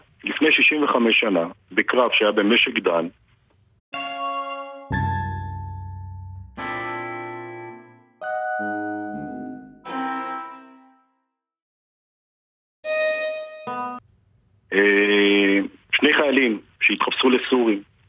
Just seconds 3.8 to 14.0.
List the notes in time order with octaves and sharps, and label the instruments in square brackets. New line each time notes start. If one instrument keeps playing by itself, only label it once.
[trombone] C#4 [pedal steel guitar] F5 [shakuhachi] C#6
[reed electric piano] C2 F#2 A5 G#6 A6
[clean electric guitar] A#2 C4 D4 E4 A4
[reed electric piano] D#5 F#5 F#6
[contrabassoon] G#2
D2
G#1
[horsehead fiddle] C4 A#4 [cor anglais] E4
[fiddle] D#5
[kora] B3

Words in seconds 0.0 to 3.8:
לפני 65 שנה בקרב שהיה במשק דן.